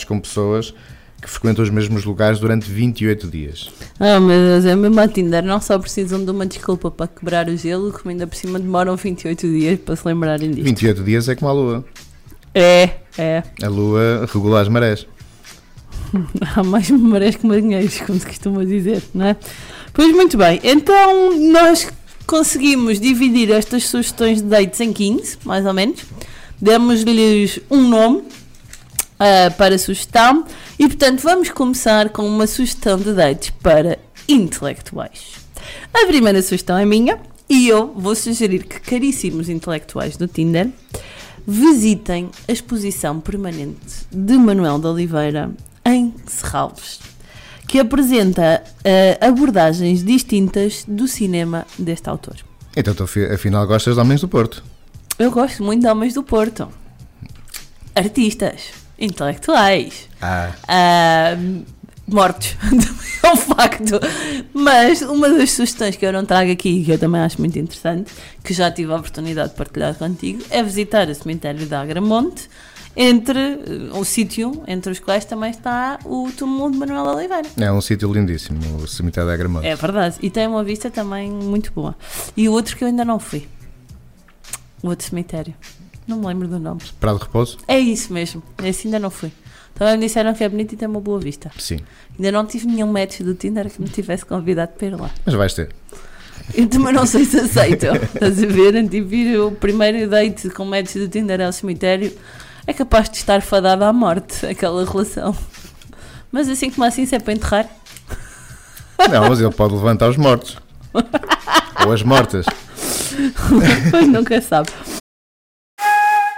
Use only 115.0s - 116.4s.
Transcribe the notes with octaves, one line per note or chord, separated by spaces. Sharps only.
G#5